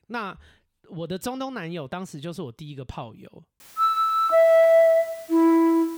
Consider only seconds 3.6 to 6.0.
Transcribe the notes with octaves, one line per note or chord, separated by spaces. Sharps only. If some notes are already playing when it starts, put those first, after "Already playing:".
E6
E5
E4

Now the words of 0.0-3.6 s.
那我的中东男友当时就是我第一个炮友，